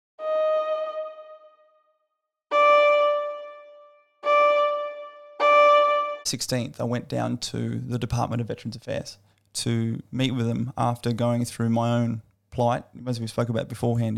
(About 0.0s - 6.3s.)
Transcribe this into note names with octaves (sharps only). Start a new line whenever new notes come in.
D#5
D5
D5
D5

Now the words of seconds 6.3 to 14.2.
16th, I went down to the Department of Veterans Affairs to meet with them after going through my own plight, as we spoke about beforehand